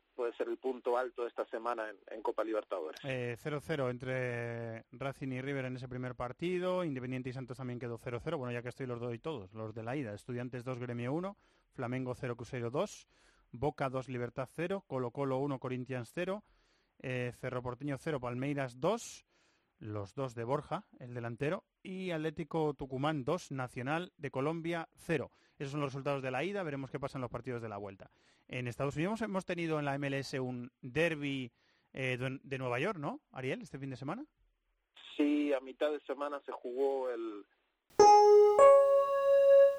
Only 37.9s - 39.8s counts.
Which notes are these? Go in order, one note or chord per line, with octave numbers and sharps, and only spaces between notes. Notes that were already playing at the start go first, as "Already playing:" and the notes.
G#4
C#5